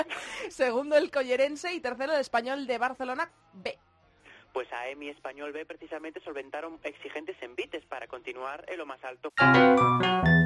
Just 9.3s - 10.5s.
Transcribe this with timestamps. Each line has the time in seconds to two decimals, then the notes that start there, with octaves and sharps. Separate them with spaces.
9.37 C3 F4 C#5 G#5 F6 A#6
9.54 C4 F#4 B4 C5 F5 B5
9.78 B2 D6
10.00 F#3 F#4
10.23 E2 A6